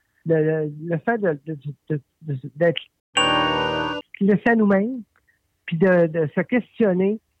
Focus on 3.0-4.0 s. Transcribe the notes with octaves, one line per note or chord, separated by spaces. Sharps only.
D#2 A#2 D4 D#4 B4 C#5 G5 F7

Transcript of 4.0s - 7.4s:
laissé à nous-mêmes, puis de, se questionner,